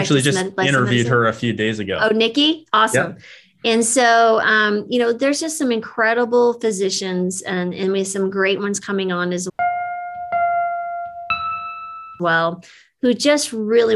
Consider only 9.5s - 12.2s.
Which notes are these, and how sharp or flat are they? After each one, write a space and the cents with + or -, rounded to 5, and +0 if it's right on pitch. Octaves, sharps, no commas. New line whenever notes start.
F5 +20
F5 -15
E6 -5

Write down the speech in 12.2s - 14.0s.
well, who just really